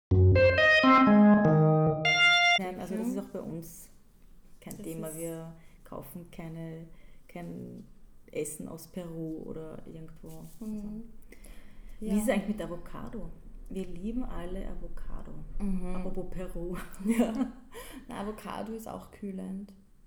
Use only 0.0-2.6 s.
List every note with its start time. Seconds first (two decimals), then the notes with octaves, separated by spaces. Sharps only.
0.11 F#2
0.35 C5
0.58 D#5
0.83 C4
1.07 G#3
1.45 D#3
2.05 F5